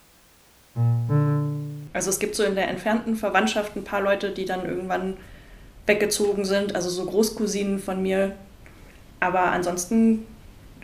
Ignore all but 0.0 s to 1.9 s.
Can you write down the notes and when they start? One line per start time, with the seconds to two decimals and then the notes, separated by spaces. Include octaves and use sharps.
0.76 A#2
1.09 D3